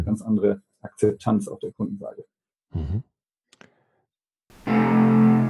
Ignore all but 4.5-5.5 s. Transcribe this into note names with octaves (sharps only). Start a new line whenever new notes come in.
C3 F3 A3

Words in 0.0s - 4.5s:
ganz andere Akzeptanz auf der Kundenseite. Mhm.